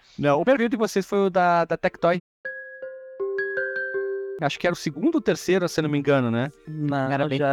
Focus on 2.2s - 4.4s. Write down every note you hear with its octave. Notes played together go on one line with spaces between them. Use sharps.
C5 G#6
C5
G4
G#6
C5 G6
G6
G4